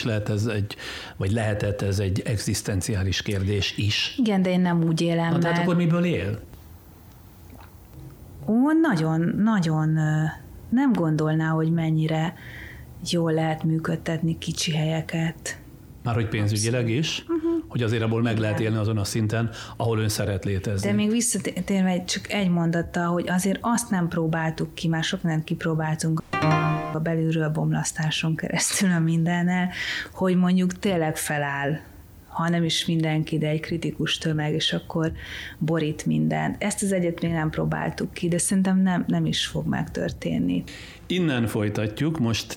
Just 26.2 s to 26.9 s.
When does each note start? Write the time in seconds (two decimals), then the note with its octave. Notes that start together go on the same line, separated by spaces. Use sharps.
26.33 G4
26.42 D#3
26.51 F4